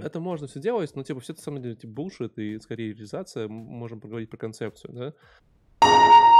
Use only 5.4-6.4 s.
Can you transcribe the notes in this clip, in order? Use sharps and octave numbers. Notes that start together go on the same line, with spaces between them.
A#5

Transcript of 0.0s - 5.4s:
Да, это можно все делать, но, типа, все это, на самом деле, типа, bullshit и, скорее, реализация. Можем поговорить про концепцию, да.